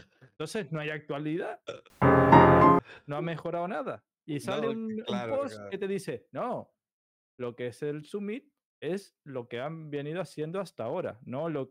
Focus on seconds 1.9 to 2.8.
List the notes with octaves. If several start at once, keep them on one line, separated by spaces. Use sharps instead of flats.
F1 F2 C#3
F1 F2 C#3 F3 A#5
C#3 F3 C6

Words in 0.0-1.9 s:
entonces no hay actualidad,